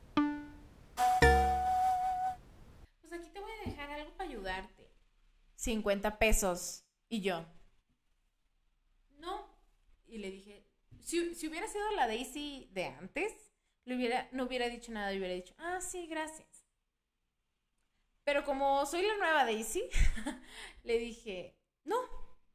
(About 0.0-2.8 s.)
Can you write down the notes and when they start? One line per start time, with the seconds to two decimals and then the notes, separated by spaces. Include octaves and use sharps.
0.17 D4
0.98 F#5
1.22 C#2 A#4 F#5 A6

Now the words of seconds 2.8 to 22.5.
Pues aquí te voy a dejar algo para ayudarte. 50 pesos. Y yo, no. Y le dije, si, hubiera sido la Daisy de antes, le hubiera, no hubiera dicho nada, y hubiera dicho, ah, sí, gracias. Pero como soy la nueva Daisy, le dije, no.